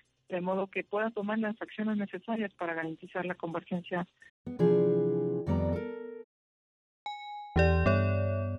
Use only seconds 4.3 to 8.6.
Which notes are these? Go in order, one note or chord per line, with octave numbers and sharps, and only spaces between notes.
B3
C3 E3 F3 D4 G#4
F2 D#3 G3 B3 D5 A#5
A4 A#4
G#5
E2 E3 G4 D5
G2 B3 C#5 D5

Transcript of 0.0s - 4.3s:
de modo que pueda tomar las acciones necesarias para garantizar la convergencia